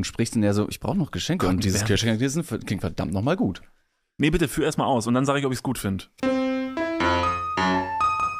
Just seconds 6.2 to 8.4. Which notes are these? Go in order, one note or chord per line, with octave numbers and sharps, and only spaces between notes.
C4
E4
F2
D#6
F#2
A5
D#6
D#6